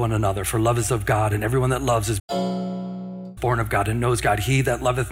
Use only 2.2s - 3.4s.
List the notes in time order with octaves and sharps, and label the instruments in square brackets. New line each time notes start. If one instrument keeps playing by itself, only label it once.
[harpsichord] B1 C#4 E4 A4 F5